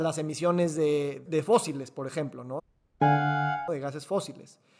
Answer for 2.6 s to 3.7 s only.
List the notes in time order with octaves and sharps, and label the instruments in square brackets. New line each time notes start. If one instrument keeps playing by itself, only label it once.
[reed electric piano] D3 [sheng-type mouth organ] F5 F#5 [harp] G#5